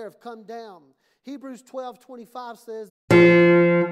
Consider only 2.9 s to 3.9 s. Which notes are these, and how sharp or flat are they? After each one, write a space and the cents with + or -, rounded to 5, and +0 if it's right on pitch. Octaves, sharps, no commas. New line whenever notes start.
F3 -20